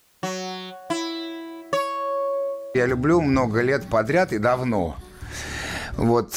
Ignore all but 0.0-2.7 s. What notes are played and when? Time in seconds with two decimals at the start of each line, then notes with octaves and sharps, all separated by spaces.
0.23 F#3
0.90 E4
1.73 C#5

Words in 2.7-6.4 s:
я люблю много лет подряд и давно. Вот